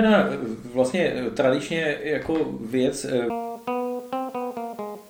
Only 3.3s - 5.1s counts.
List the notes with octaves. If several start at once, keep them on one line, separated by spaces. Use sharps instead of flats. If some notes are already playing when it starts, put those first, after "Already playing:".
Already playing: A#3
B3
C4
B3
A#3
G#3